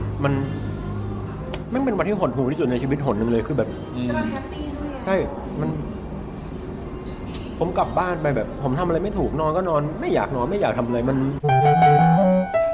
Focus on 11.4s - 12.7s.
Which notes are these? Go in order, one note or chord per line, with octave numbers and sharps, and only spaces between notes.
D3
C3 G5
D3
F#5
E3
D3 F#5
E3 F#5
G3
F#3
E5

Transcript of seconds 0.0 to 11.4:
มันมันเป็นวันที่หดหูที่สุดในชีวิตหนหนึ่งเลยคือแบบก็เราแฮปปี้ด้วยอะใช่มันผมกลับบ้านไปแบบ ผมทำอะไรไม่ถูกนอนก็นอน ไม่อยากนอนไม่อยากทำอะไรมัน